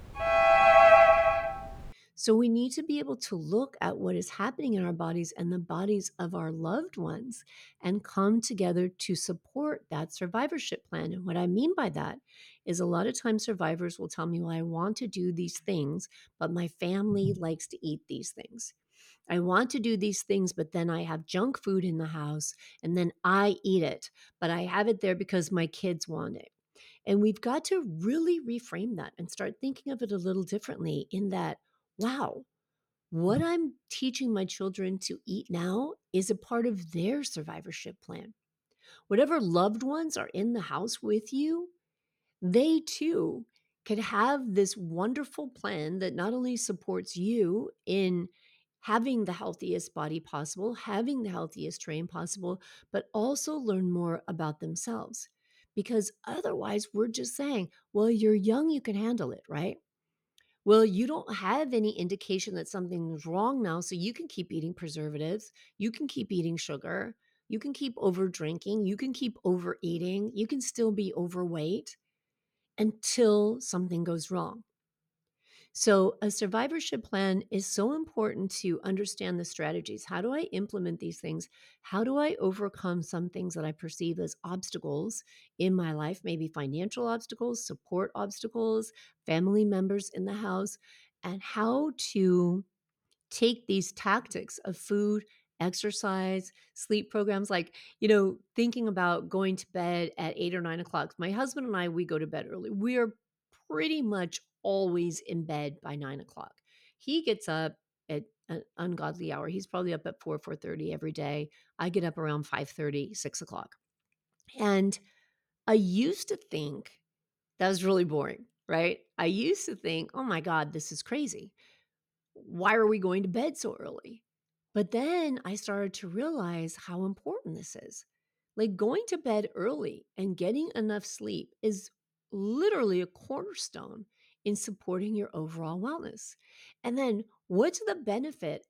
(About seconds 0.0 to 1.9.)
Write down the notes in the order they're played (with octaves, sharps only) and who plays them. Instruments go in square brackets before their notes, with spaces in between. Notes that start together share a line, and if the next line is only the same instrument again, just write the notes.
[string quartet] E5 G5 G#5 C#6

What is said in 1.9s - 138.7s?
So we need to be able to look at what is happening in our bodies and the bodies of our loved ones and come together to support that survivorship plan. And what I mean by that is a lot of times survivors will tell me, well, I want to do these things, but my family mm-hmm. likes to eat these things. I want to do these things, but then I have junk food in the house and then I eat it, but I have it there because my kids want it. And we've got to really reframe that and start thinking of it a little differently in that wow, what mm. I'm teaching my children to eat now is a part of their survivorship plan. Whatever loved ones are in the house with you, they too could have this wonderful plan that not only supports you in having the healthiest body possible, having the healthiest train possible, but also learn more about themselves. Because otherwise, we're just saying, well, you're young, you can handle it, right? Well, you don't have any indication that something's wrong now, so you can keep eating preservatives. You can keep eating sugar. You can keep over drinking. You can keep overeating. You can still be overweight until something goes wrong. So, a survivorship plan is so important to understand the strategies. How do I implement these things? How do I overcome some things that I perceive as obstacles in my life? Maybe financial obstacles, support obstacles, family members in the house, and how to take these tactics of food, exercise, sleep programs, like, you know, thinking about going to bed at eight or nine o'clock. My husband and I, we go to bed early. We are pretty much always in bed by nine o'clock. He gets up at an ungodly hour. He's probably up at 4, 4.30 every day. I get up around 5.30, 6 o'clock. And I used to think that was really boring, right? I used to think, oh my God, this is crazy. Why are we going to bed so early? But then I started to realize how important this is. Like going to bed early and getting enough sleep is literally a cornerstone in supporting your overall wellness. And then, what's the benefit